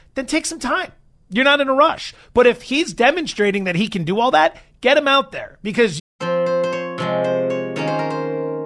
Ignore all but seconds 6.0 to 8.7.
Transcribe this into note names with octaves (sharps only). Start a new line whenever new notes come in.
F3 C4 C5
C5
C5
C#5
C3 F3 G#3
C5
C#5
D#3 A#3 C#4 C#5
C5
A#4
C5